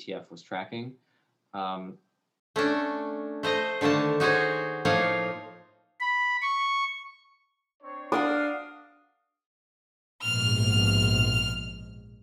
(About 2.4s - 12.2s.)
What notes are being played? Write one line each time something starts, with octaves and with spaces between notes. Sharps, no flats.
A3 C#4 D4
A3 C5 D#5 A#5
D3 D#3 A3 A#3 A5
D#4 F#4 G#4 C5 C#5
A2 F3 A#3 D#4 C#5 F5
B5
C#6
C4 D4 C#5
D4 F#4 G#4 A#4 F5 D#6
A#1 G#2 B2 F6